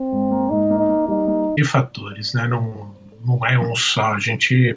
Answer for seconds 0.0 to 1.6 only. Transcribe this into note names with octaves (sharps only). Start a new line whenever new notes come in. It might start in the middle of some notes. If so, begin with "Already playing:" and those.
Already playing: C4
G#2
A#3
G#2 D#4
A#3
D#4
A#3
G3 D#4
A#3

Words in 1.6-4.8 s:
de fatores, né? Não, não é um só. A gente